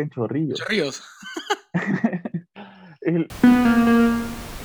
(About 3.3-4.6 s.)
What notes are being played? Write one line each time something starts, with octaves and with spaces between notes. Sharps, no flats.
B3
A#3
A#3